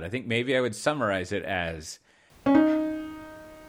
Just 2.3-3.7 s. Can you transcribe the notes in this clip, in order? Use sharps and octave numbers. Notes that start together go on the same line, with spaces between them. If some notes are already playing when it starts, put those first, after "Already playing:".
C#4
D#4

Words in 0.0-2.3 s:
I think maybe I would summarize it as.